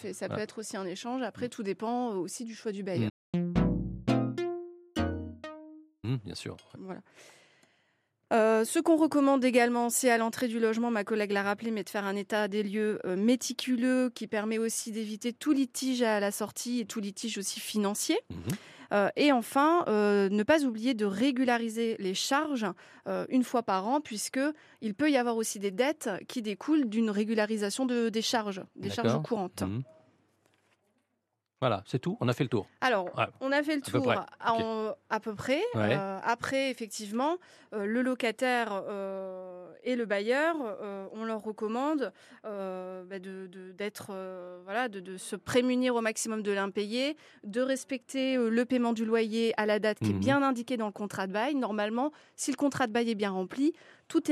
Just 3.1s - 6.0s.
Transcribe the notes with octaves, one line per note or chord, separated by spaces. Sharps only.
F3
A1 B2 D3 E3 F#3
B2 A3 C4 E4 F5 D#6
F4
F2 A#3 C#4 D#4 F#6
D#4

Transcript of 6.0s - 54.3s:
Mhm, bien sûr. Voilà. Euh, ce qu'on recommande également, c'est à l'entrée du logement, ma collègue l'a rappelé, mais de faire un état des lieux euh, méticuleux qui permet aussi d'éviter tout litige à la sortie et tout litige aussi financier. Mhm. Euh, et enfin, ne pas oublier de régulariser les charges une fois par an, puisque il peut y avoir aussi des dettes qui découlent d'une régularisation de, des charges, des charges courantes. Mhm. Voilà, c'est tout. On a fait le tour. Alors, on a fait le tour à peu près. Euh, après, effectivement, euh, le locataire euh, et le bailleur, on leur recommande bah, de, d'être, voilà, de, se prémunir au maximum de l'impayé, de respecter le paiement du loyer à la date qui est mhm. bien indiquée dans le contrat de bail. Normalement, si le contrat de bail est bien rempli, tout